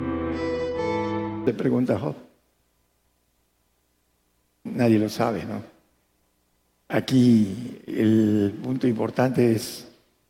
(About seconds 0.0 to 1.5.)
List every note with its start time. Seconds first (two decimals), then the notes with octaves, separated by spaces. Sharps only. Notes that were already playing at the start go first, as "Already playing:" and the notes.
Already playing: E2 C3 E3
0.32 B4
0.75 G#2 E3 A4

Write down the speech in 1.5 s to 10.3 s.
Le pregunta a Job. Nadie lo sabe, ¿no? Aquí el punto importante es